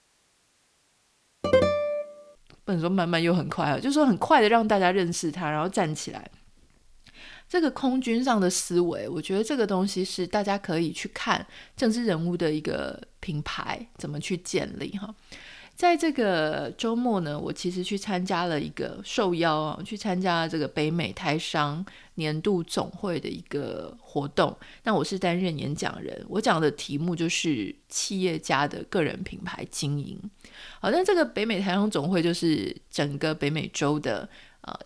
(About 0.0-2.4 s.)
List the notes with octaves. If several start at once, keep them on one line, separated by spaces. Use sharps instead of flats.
D5
C5
D5